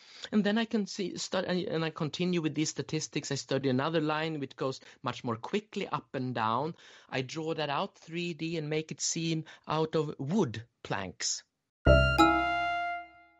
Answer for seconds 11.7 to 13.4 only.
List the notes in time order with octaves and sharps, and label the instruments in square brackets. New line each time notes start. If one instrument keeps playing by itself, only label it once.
[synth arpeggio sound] C2 [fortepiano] D5 E5 [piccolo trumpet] F6
[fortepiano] E4 [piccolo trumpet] F5 [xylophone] G#5 E6 F6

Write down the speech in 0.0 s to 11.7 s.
And then I can see, study, and I continue with these statistics. I study another line which goes much more quickly up and down. I draw that out 3D and make it seem out of wood planks,